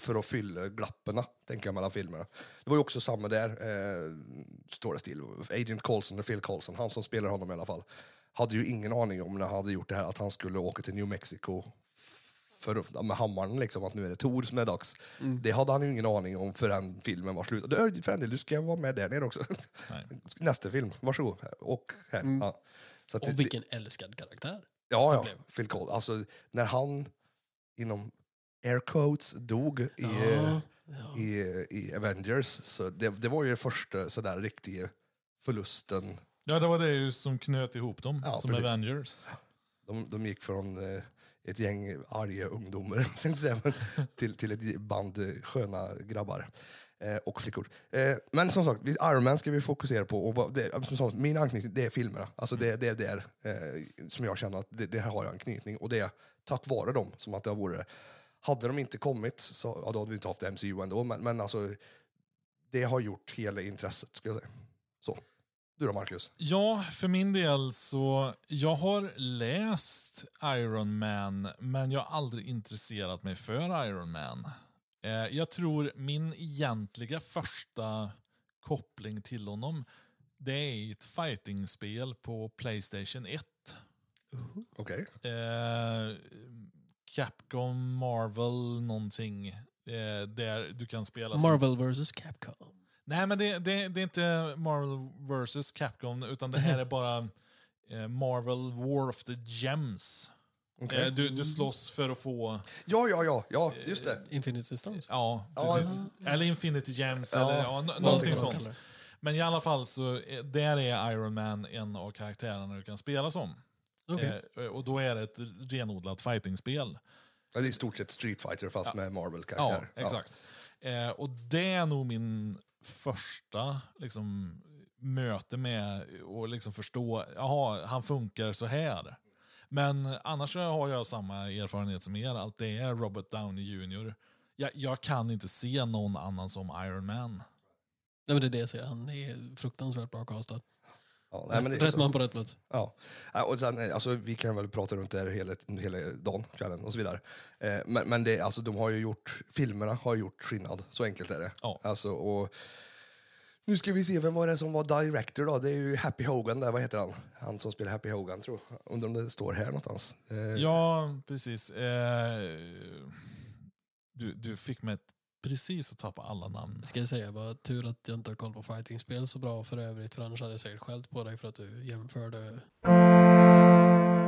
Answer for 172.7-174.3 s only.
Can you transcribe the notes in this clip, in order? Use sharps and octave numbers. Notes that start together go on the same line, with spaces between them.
F3 A3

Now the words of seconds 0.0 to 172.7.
för att fylla glapperna, tänker jag, mellan filmerna. Det var ju också samma där, eh, står det still. Agent Coulson, Phil Coulson, han som spelar honom i alla fall, hade ju ingen aning om när han hade gjort det här att han skulle åka till New Mexico för, med hammaren, liksom, att nu är det Tor som är dags. Det hade han ju ingen aning om förrän filmen var slut. Du, För en del, du ska vara med där nere också. Nej. Nästa film, varsågod. Och här. Ja. Så att det- Och vilken älskad karaktär. Ja, ja. Phil Cole. Alltså, när han inom air quotes dog i, Ja, eh, i, i Avengers, så det, det var ju första sådär riktiga förlusten. Ja, det var det ju som knöt ihop dem, Ja, som precis. Avengers. De, de gick från eh, ett gäng arga ungdomar säga, till, till ett band eh, sköna grabbar. Eh, och flickor. Eh, men som sagt, Iron Man ska vi fokusera på. Och vad, det, som sagt, min anknytning det är filmerna. Alltså det, det är där eh, som jag känner att det, det här har jag anknytning. Och det är tack vare dem som att det har varit. Hade de inte kommit så ja, då hade vi inte haft MCU ändå. Men, men alltså, det har gjort hela intresset, ska jag säga. Så. Du då, Marcus? Ja, för min del så, jag har läst Iron Man, men jag har aldrig intresserat mig för Iron Man. Eh, jag tror min egentliga första koppling till honom, det är ett fightingspel på Playstation 1. Okej. Eh, Capcom, Marvel, någonting. Eh, där du kan spela som Marvel vs Capcom. Nej, men det, det, det är inte Marvel vs Capcom, utan det här är bara eh, Marvel War of the Gems. Okej. Eh, Du, du slåss för att få... Ja, ja, ja, ja, just det. Infinity Stones. Ja, Ja, precis. Eller Infinity Gems, Ja, eller ja, någonting någonting sånt. Men i alla fall så eh, där är Iron Man en av karaktärerna du kan spela som. Okej. Eh, och då är det ett renodlat fightingspel. Ja, Det är i stort sett Street Fighter fast med Ja, Marvel-karaktär. exakt. Eh, och det är nog min första liksom, möte med att liksom förstå, jaha, han funkar så här. Men annars har jag samma erfarenhet som er, att det är Robert Downey Jr. Jag, jag kan inte se någon annan som Iron Man. Nej, men det är det jag säger. Han är fruktansvärt bra castad. Ja, nej, men det är Rätt så- man på rätt plats. Ja, Ja, och sen, eh, alltså, vi kan väl prata runt det här hela, hela dagen, kvällen och så vidare. Eh, men men det, alltså, de har ju gjort, filmerna har gjort skillnad, så enkelt är det. Ja. Alltså, och, nu ska vi se, vem var det som var director då? Det är ju Happy Hogan där, vad heter han? Han som spelar Happy Hogan tror jag. Undrar om det står här någonstans. Eh, Ja, precis. Eh, du, du fick mig precis att tappa alla namn. Ska jag säga bara tur att jag inte har koll på fightingspel så bra för övrigt för annars hade jag säkert skällt på dig för att du jämförde